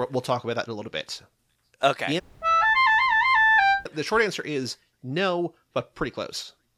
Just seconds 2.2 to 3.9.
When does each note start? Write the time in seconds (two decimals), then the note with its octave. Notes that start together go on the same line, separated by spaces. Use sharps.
2.44 E5
2.63 A5
2.75 C6
2.87 A5
2.99 C6
3.11 A5
3.23 C6
3.35 A5
3.59 G5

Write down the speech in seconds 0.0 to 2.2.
We're, we'll talk about that in a little bit. okay.